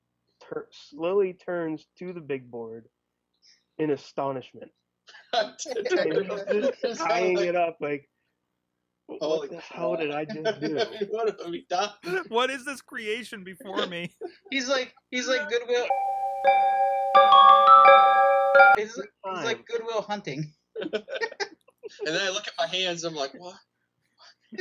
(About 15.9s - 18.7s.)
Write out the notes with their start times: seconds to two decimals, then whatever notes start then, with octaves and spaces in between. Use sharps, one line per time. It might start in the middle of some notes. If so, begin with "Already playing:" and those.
Already playing: C#5 G5
16.45 C#5 G5
17.15 C#5 G5 D6
17.32 C#6
17.49 D6
17.67 E6
17.85 C#5 G5
18.55 C#5 G5 F6